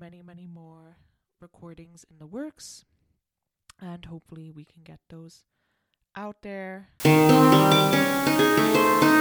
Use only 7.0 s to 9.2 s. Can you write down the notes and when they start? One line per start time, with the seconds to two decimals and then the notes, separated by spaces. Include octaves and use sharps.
7.05 D#3
7.29 C4
7.52 G3
7.71 D6
7.93 C#4
8.26 D#4
8.39 G#4
8.57 A3
8.74 C5
9.02 D#4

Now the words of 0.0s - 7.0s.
many, many more recordings in the works, and hopefully we can get those out there